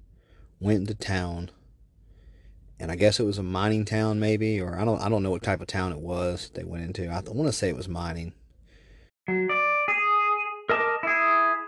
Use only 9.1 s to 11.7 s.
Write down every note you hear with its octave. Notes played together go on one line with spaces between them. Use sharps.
F#3
D5
G#4
A#4 D#5 A5 D6 F6
E4 G#4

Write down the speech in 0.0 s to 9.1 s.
went into town, and I guess it was a mining town, maybe, or I don't, I don't know what type of town it was. They went into. I want to say it was mining,